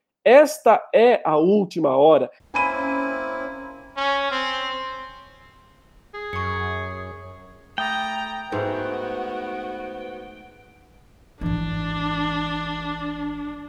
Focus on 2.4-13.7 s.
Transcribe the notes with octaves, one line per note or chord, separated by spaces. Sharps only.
A#3 C4 C#4 E4 G#5 B5 D#7
C#4
C4
G#4
F#2 C#6 C#7
A3 G5 A#5 D#6 A6
G#2 G#3 A3 B3 F#4 B4 C5
G#1 E3 D4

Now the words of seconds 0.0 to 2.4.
esta é a última hora.